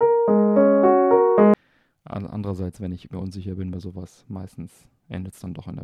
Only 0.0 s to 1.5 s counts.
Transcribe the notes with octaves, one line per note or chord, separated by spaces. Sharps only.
A#4
G#3
C#4
F#4
A#4
G#3